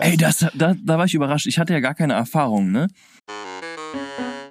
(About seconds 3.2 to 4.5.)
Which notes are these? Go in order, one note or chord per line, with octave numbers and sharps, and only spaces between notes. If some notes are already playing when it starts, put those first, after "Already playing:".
G#2
F#2
E3
D#3
C#3 C#4
B3